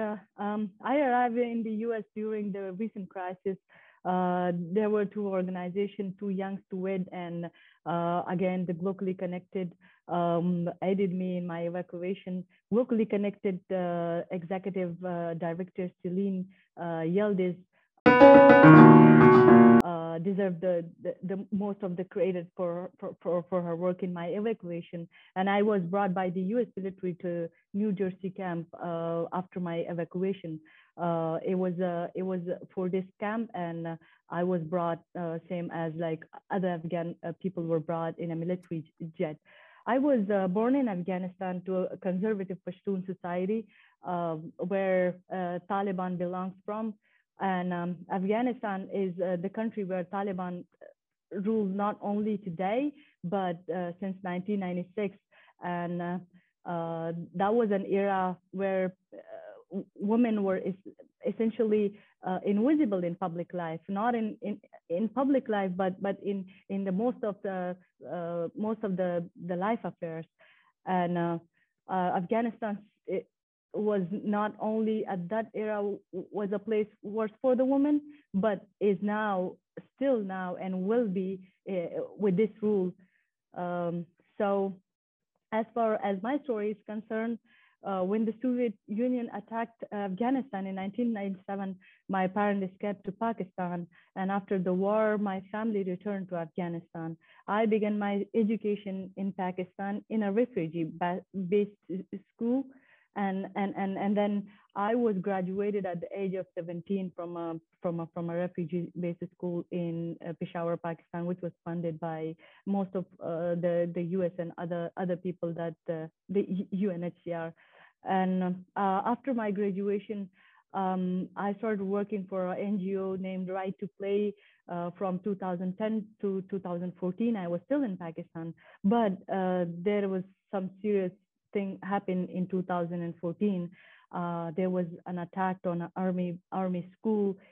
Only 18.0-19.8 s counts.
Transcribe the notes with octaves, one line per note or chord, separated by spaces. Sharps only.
B3
C#4
B3
B3
D#3
A#2
B2
B2
B2
A#2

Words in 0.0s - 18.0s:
Uh, um, I arrived in the US during the recent crisis uh, there were two organizations, Too Youngs to Wed, and uh, again, the locally connected um, aided me in my evacuation. Locally connected uh, executive uh, director Celine uh, Yildiz